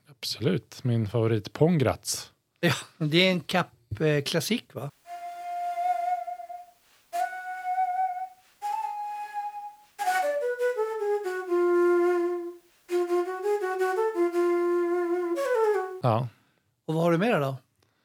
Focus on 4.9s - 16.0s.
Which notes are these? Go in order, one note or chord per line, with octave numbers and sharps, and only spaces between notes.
F5
F5
F#5
G#5
A5
G#5
G#5
F#5
D5
B4
B4
A4
G#4
F#4
F4
F4
F4
F#4
G#4
F#4
F#4
A4
F4
F4
C#5
B4
A4
G#4
F#4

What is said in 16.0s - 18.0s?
Ja. Och vad har du mer då?